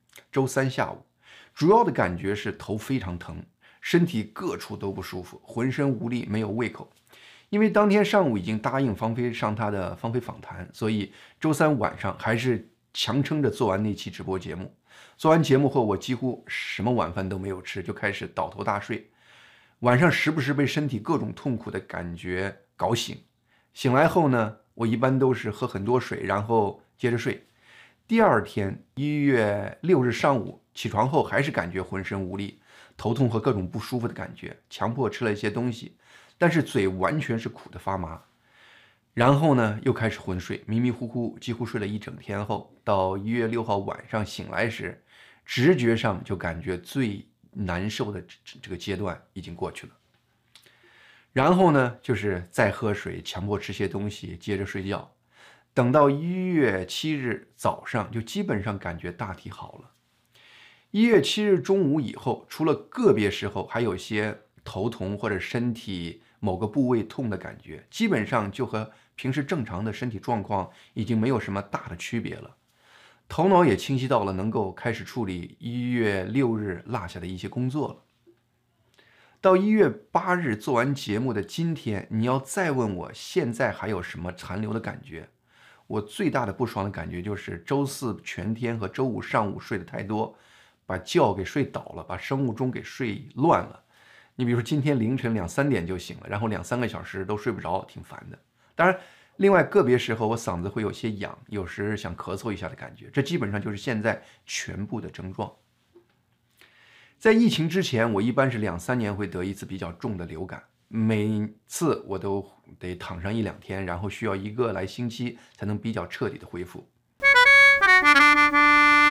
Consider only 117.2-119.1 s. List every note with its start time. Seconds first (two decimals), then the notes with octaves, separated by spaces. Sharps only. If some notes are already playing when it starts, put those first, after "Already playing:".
117.24 C#5
117.35 B4
117.45 C#5
117.82 G4
117.87 F#4
118.04 D4
118.14 C#4
118.19 D4
118.35 D4
118.52 D4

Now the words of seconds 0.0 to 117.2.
周三下午，主要的感觉是头非常疼，身体各处都不舒服，浑身无力，没有胃口。因为当天上午已经答应芳菲上他的芳菲访谈，所以周三晚上还是强撑着做完那期直播节目。做完节目后，我几乎什么晚饭都没有吃，就开始倒头大睡。晚上时不时被身体各种痛苦的感觉搞醒。醒来后呢，我一般都是喝很多水，然后接着睡。第二天一月六日上午起床后，还是感觉浑身无力、头痛和各种不舒服的感觉，强迫吃了一些东西，但是嘴完全是苦的发麻。然后呢，又开始昏睡，迷迷糊糊，几乎睡了一整天后，到一月六号晚上醒来时，直觉上就感觉最难受的这这个阶段已经过去了。然后呢，就是再喝水，强迫吃些东西，接着睡觉。等到一月七日早上，就基本上感觉大体好了。一月七日中午以后，除了个别时候还有些头痛或者身体某个部位痛的感觉，基本上就和平时正常的身体状况已经没有什么大的区别了。头脑也清晰到了，能够开始处理一月六日落下的一些工作了。到一月八日做完节目的今天，你要再问我现在还有什么残留的感觉，我最大的不爽的感觉就是周四全天和周五上午睡得太多，把觉给睡倒了，把生物钟给睡乱了。你比如说今天凌晨两三点就醒了，然后两三个小时都睡不着，挺烦的。当然。另外，个别时候我嗓子会有些痒，有时想咳嗽一下的感觉，这基本上就是现在全部的症状。在疫情之前，我一般是两三年会得一次比较重的流感，每次我都得躺上一两天，然后需要一个来星期才能比较彻底的恢复。